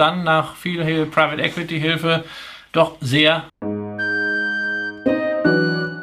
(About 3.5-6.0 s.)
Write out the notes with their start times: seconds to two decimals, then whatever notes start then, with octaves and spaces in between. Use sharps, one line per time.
3.62 G#2
3.98 G6
5.06 C4 D#4 D#5
5.44 E3 F#3 D4 F#6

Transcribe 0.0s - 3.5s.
dann nach viel Private Equity Hilfe doch sehr